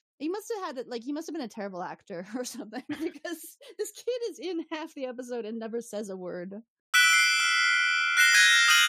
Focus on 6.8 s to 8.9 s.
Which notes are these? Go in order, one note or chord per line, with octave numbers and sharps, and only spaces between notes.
E6 F#6 B6 D7 E7 G7
C7
F6
F#6 A#6 C7 E7 G7
F6 G6 G#6 A#6 D#7
D#6 F6 G6 D#7 F#7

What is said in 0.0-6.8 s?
He must have had like he must have been a terrible actor or something because this kid is in half the episode and never says a word.